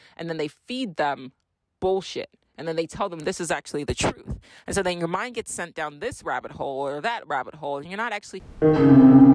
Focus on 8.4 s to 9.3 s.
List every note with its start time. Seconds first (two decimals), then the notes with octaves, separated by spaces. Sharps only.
8.62 D#3
8.76 C#3
8.89 C3
9.04 C#3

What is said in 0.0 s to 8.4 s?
and then they feed them bullshit. And then they tell them this is actually the truth. And so then your mind gets sent down this rabbit hole or that rabbit hole, and you're not actually